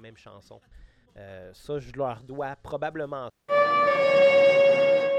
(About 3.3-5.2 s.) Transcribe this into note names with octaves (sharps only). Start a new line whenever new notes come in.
D5
C#5